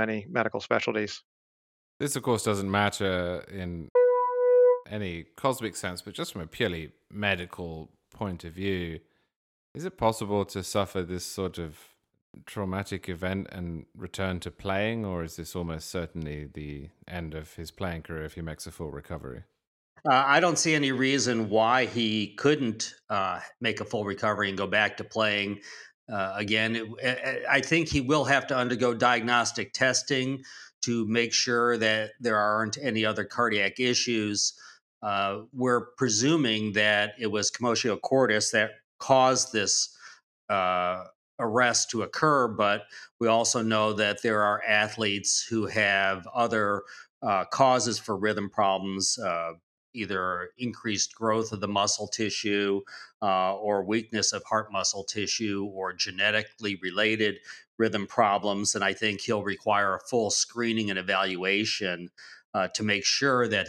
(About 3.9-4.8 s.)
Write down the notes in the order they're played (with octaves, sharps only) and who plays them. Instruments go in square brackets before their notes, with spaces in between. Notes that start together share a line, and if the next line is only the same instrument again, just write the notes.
[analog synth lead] B4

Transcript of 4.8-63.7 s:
any cosmic sense, but just from a purely medical point of view, is it possible to suffer this sort of traumatic event and return to playing, or is this almost certainly the end of his playing career if he makes a full recovery? Uh, I don't see any reason why he couldn't uh, make a full recovery and go back to playing. Uh, again, I think he will have to undergo diagnostic testing to make sure that there aren't any other cardiac issues. Uh, we're presuming that it was commotio cordis that caused this uh, arrest to occur, but we also know that there are athletes who have other uh, causes for rhythm problems, uh, either increased growth of the muscle tissue uh, or weakness of heart muscle tissue or genetically related rhythm problems. And I think he'll require a full screening and evaluation. Uh, to make sure that